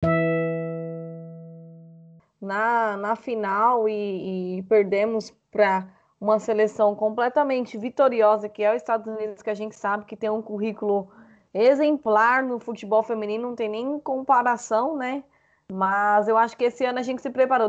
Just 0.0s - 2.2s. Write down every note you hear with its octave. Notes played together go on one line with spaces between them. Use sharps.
E3 E5